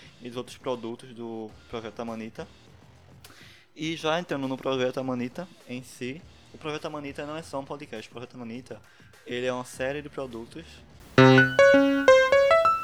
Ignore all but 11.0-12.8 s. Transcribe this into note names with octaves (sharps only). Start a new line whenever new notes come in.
C3
F#6
C#5
C#4
C5
C#5
E5
E6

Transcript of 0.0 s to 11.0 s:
e dos outros produtos do Projeto Amanita. E já entrando no Projeto Amanita em si, o Projeto Amanita não é só um podcast, o Projeto Amanita ele é uma série de produtos.